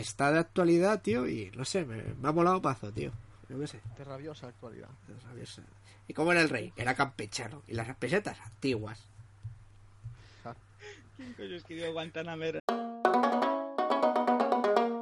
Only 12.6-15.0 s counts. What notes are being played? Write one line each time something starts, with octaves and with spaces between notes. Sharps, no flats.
A#3
F#3
B3
A#3 C#4
B3 D#4
C#4 E4
D#4 F#4
C#4 E4
B3 D#4
B3 D#4
B3 D#4
A#3 C#4
B3
G#3
A#3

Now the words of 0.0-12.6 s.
está de actualidad, tío, y no sé, me, me ha molado pazo, tío. Yo qué sé. De rabiosa actualidad. es rabioso. ¿Y cómo era el rey? Era campechano. Y las pesetas antiguas. ¿Quién coño escribió Guantanamera